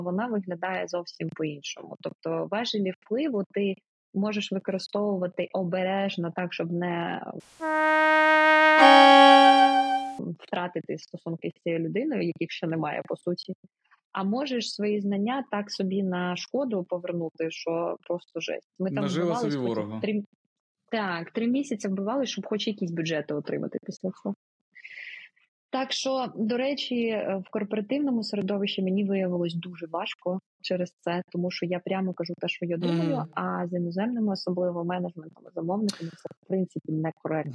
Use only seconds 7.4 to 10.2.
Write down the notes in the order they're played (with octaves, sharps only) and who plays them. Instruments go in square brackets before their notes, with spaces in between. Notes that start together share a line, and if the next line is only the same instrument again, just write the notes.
[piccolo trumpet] D#4
[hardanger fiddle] C#4 [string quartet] G5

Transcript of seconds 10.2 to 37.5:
втратити стосунки з цією людиною, яких ще немає по суті, а можеш свої знання так собі на шкоду повернути, що просто жесть. Ми там Нажила собі ворога. Три... Так, три місяці вбивали, щоб хоч якісь бюджети отримати після цього. Так що, до речі, в корпоративному середовищі мені виявилось дуже важко через це, тому що я прямо кажу те, що я думаю, mm. а з іноземними, особливо менеджментами, замовниками, це в принципі некоректно.